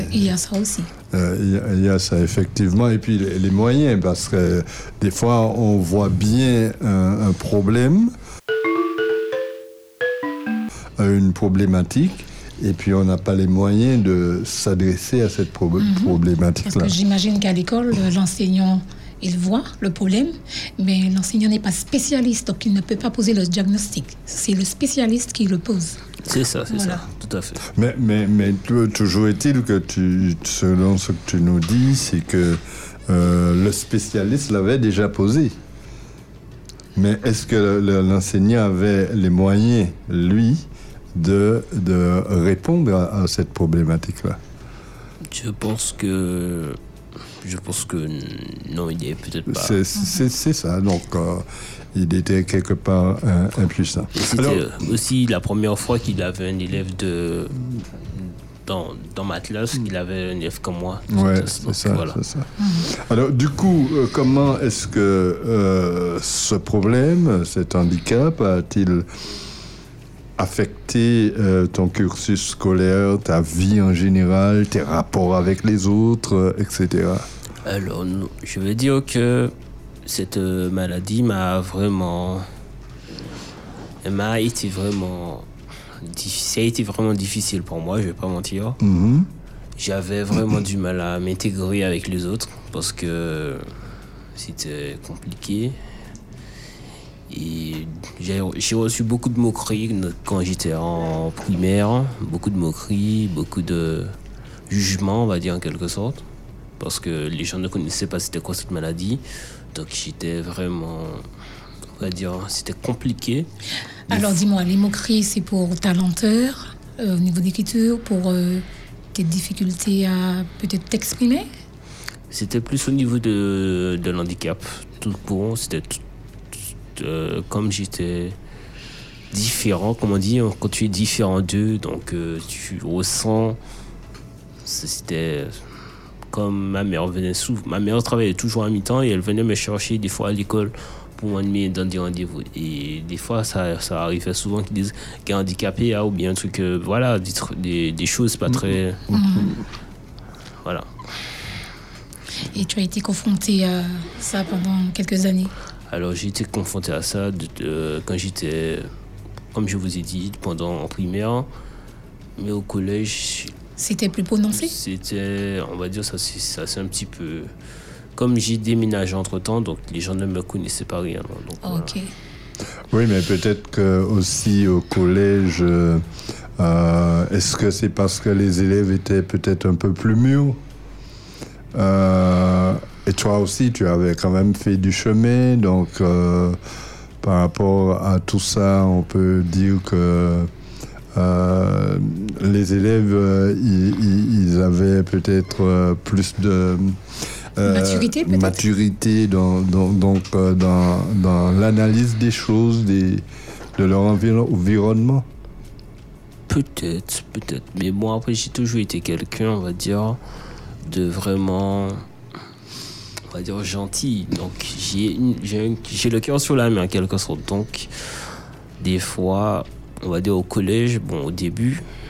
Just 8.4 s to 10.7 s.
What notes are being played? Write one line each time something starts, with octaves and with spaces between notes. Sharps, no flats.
A4
E4
F4
A4
A4
C5
B4
D4
A3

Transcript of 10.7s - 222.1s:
euh, une problématique, et puis on n'a pas les moyens de s'adresser à cette mhm. problématique-là. J'imagine qu'à l'école, l'enseignant il voit le problème, mais l'enseignant n'est pas spécialiste, donc il ne peut pas poser le diagnostic. C'est le spécialiste qui le pose. C'est ça, c'est ça, tout à fait. Mais, mais, mais toujours est-il que tu, selon ce que tu nous dis, c'est que euh, le spécialiste l'avait déjà posé. Mais est-ce que l'enseignant avait les moyens, lui, de, de répondre à, cette problématique-là? Je pense que je pense que non, il est peut-être pas. C'est ça, donc euh, il était quelque part impuissant. C'était aussi la première fois qu'il avait un élève de dans, dans ma classe qu'il avait un élève comme moi. Ouais, c'est ça, ça, Alors, du coup, euh, comment est-ce que euh, ce problème, cet handicap, a-t-il affecté euh, ton cursus scolaire, ta vie en général, tes rapports avec les autres, euh, etc. Alors, je veux dire que cette euh, maladie m'a vraiment. Elle m'a été vraiment. Ça a été vraiment difficile pour moi, je vais pas mentir. Mhm. J'avais vraiment du mal à m'intégrer avec les autres parce que c'était compliqué. Et j'ai reçu beaucoup de moqueries quand j'étais en primaire, beaucoup de moqueries, beaucoup de jugements, on va dire en quelque sorte, parce que les gens ne connaissaient pas c'était quoi cette maladie. Donc j'étais vraiment, on va dire, c'était compliqué. Alors dis-moi, les moqueries, c'est pour ta lenteur euh, au niveau d'écriture, pour euh, tes difficultés à peut-être t'exprimer? C'était plus au niveau de, de l'handicap. Tout courant, c'était tout, euh, comme j'étais différent, comme on dit, hein, quand tu es différent d'eux, donc euh, tu ressens. C'était comme ma mère venait souvent. Ma mère travaillait toujours à mi-temps et elle venait me chercher des fois à l'école pour m'amener dans des rendez-vous. Et des fois, ça, ça arrivait souvent qu'ils disent qu'elle est handicapée ah, ou bien un truc, euh, voilà, des, tr- des, des choses pas très. Voilà. Et tu as été confronté à ça pendant quelques années? Alors j'ai été confronté à ça de- de- quand j'étais, comme je vous ai dit, pendant en primaire. Mais au collège, C'était plus prononcé? c'était, on va dire, ça c'est ça, c'est un petit peu... Comme j'ai déménagé entre-temps, donc les gens ne me connaissaient pas rien. Donc, voilà. Ok. Oui, mais peut-être que aussi au collège, euh, euh, est-ce que c'est parce que les élèves étaient peut-être un peu plus mûrs? Euh, Et toi aussi, tu avais quand même fait du chemin, donc euh, par rapport à tout ça, on peut dire que euh, les élèves, euh, ils, avaient peut-être euh, plus de euh, Maturité, peut-être? maturité dans, dans- donc, euh, dans, dans l'analyse des choses, des, de leur environ- environnement. Peut-être, peut-être. Mais moi, après, j'ai toujours été quelqu'un, on va dire, de vraiment, on va dire, gentil. Donc, j'ai le cœur sur la main, en quelque sorte. Donc, des fois, on va dire au collège, bon, au début,